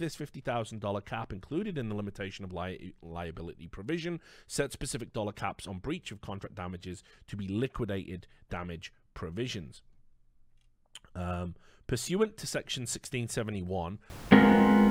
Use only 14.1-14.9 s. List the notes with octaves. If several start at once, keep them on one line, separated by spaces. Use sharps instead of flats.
G#3 B3 C4 F4 A#4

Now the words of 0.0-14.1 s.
this $50,000 cap included in the limitation of li liability provision, set specific dollar caps on breach of contract damages to be liquidated damage provisions. Um, pursuant to Section 1671